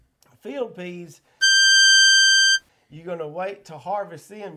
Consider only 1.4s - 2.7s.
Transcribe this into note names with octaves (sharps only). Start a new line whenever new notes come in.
G6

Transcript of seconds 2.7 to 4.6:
you're going to wait to harvest them.